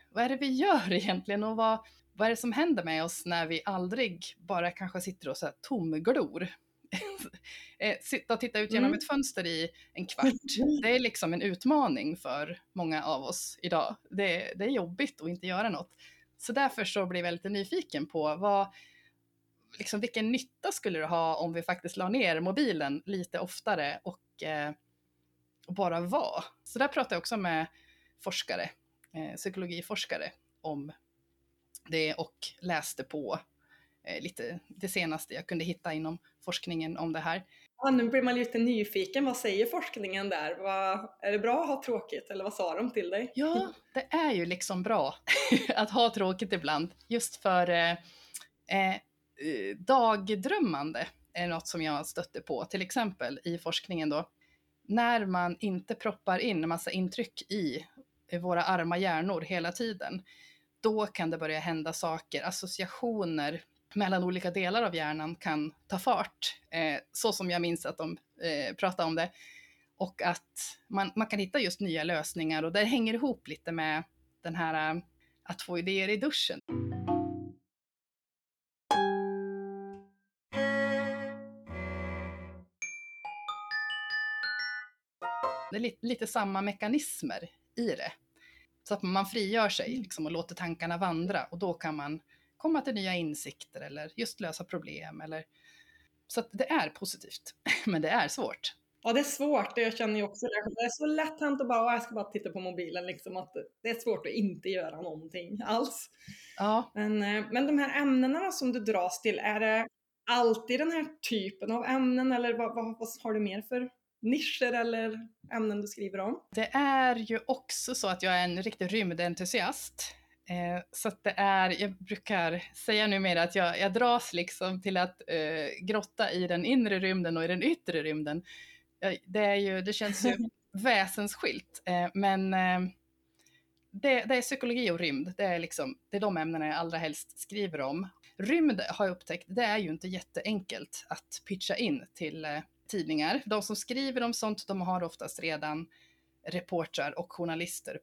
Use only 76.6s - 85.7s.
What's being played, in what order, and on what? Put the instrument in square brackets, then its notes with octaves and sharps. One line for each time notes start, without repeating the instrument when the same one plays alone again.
[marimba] G2 B2 B3 C#4 E4
F#3
C#4 D#4 F4 F5 A5
[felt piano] G3 G5 [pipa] G#5
[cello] A2 C#4
E2 F#3
[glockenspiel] D7
G#5
D#6
A6
F#7
A6
F#6
B6
[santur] D#5 F5 A#5
[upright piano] C5 E5 C6